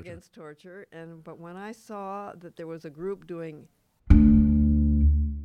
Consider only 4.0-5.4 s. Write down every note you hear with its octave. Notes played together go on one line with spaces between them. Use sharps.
D2 D4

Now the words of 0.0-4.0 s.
Against Torture. And but when I saw that there was a group doing